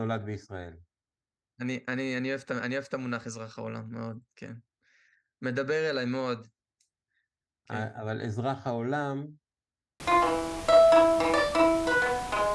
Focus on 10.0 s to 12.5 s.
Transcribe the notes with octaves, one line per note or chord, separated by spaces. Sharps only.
F4
E3
E5
E4
E3
D5
E4
B4
B3
G#3